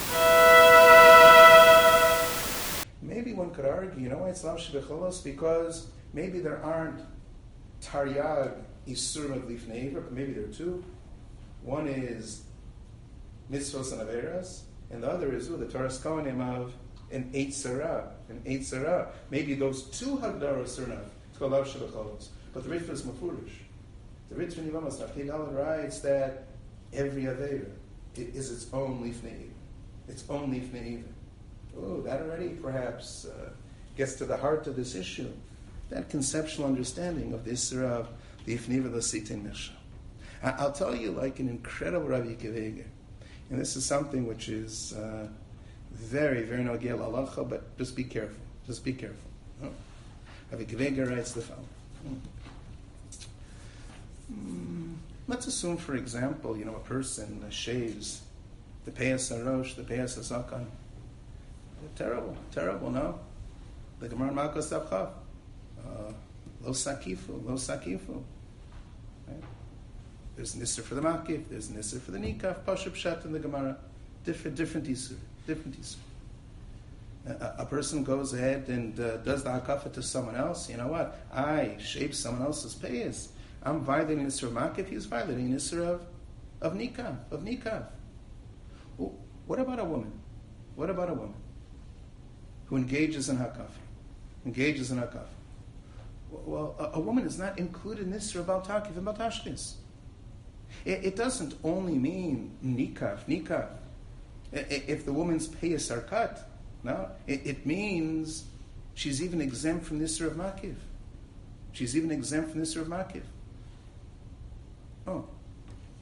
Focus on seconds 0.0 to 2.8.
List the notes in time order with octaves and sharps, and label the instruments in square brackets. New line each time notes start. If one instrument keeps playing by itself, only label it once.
[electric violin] B4 E5